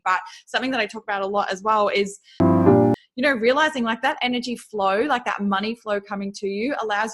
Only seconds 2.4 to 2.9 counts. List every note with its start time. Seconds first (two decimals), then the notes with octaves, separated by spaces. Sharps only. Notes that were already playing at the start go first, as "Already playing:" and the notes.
Already playing: G2 F3 C4 E4
2.66 A#2 G3 D4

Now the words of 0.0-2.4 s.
but something that I talk about a lot as well is